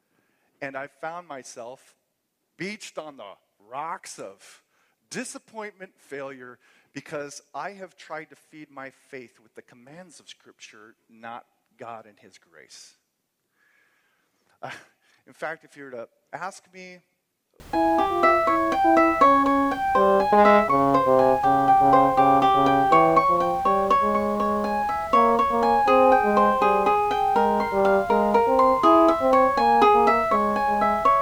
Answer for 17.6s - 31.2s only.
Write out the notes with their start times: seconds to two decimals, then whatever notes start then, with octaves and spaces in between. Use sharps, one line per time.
17.73 E4 G#5
17.98 G4
18.11 F4
18.23 E5
18.47 E4 C#5
18.72 G5
18.84 E4
18.97 E5
19.21 C#4 C#5
19.46 C#5
19.71 G5
19.95 G3 C5
20.20 G#5
20.32 G#3
20.45 E5
20.69 C#3 C#6
20.94 C5
21.06 C3
21.19 G#5
21.43 C#3 G4
21.68 G5
21.81 C#3
21.93 C5
22.17 C#3 G4
22.42 G4
22.55 C#3
22.66 G5
22.91 E3 C#5
23.16 C#6
23.29 F3
23.40 G5
23.65 G3 C#5
23.90 C#5
24.03 G#3
24.15 C#6
24.40 C#5
24.64 G#5
24.89 E5
25.13 A#3 C#5
25.39 C#5
25.51 A#3
25.63 G#5
25.87 C4 G#4
26.12 G5
26.24 G#3
26.37 C5
26.61 G3 G#4
26.86 G#4
27.11 G5
27.35 G#3 A#4
27.60 C6
27.72 G3
27.85 F5
28.10 G#3 A#4
28.34 A#4
28.47 C4
28.59 C6
28.83 E4 G#4
29.08 E5
29.21 C4
29.33 C#5
29.57 A#3 G#5
29.82 G#4
29.94 A#3
30.07 E5
30.31 G#3 C#5
30.56 G#5
30.68 G#3
30.81 E5
31.05 C#5